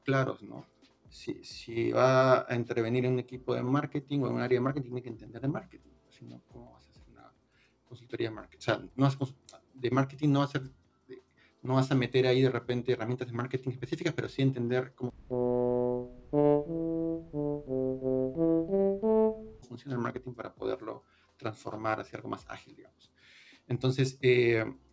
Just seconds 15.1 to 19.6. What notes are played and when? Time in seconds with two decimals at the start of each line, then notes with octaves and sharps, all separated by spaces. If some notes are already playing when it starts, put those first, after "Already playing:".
15.32 B2
16.33 D3
16.67 E3
17.33 D3
17.68 C3
18.02 C3
18.36 E3
18.69 G3
19.03 A3